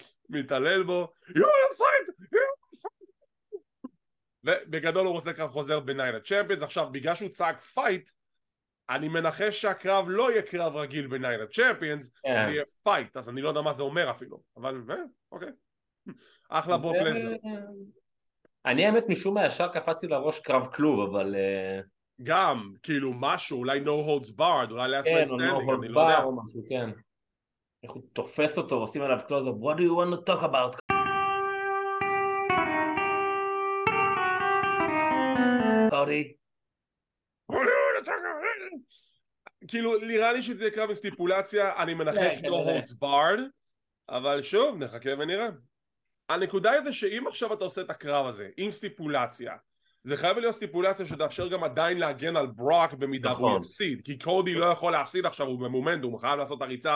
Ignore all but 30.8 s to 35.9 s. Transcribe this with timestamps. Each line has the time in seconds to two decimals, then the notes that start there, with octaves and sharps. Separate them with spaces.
30.90 G4
31.06 G4
32.01 G4
32.50 F#4
32.58 E4
32.66 D#4
32.97 G4
33.87 A4
33.92 G4
34.17 F#4
34.40 G4
34.63 G4
34.80 E4
34.88 D#4
35.11 C4
35.35 B3
35.60 A3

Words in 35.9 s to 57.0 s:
קודי? what do you want to talk about? כאילו נראה לי שזה יקרה בסטיפולציה אני מנחש no holds barred אבל שוב נחכה ונראה. הנקודה היא זה שאם עכשיו אתה עושה את הקרב הזה עם סטיפולציה זה חייב להיות סטיפולציה שתאפשר גם עדיין להגן על ברוק במידה נכון. הוא יפסיד כי קודי לא יכול להפסיד עכשיו הוא במומנטום הוא חייב לעשות את הריצה